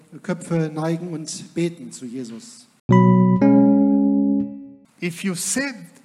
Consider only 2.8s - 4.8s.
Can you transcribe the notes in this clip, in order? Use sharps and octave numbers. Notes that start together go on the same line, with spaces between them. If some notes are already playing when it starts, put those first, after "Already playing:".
B2 F#3 B5
G#3 C#4